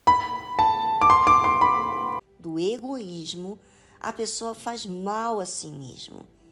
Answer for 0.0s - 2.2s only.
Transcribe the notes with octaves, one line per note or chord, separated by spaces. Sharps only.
B5
A5
D6
C6
D6
C6
B5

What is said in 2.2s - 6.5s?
do egoísmo, a pessoa faz mal a si mesmo